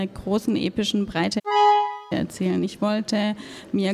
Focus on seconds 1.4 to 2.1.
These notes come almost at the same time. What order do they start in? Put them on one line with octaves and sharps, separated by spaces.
G#4 B5 G#5